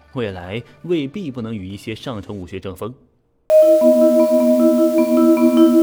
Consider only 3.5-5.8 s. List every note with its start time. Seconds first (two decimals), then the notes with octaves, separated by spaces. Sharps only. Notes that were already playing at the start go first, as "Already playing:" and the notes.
Already playing: D#5
3.62 E4
3.81 B3
4.01 E4
4.20 B3
4.40 B3
4.60 E4
4.78 E4
4.98 B3
5.17 E4
5.37 B3
5.57 E4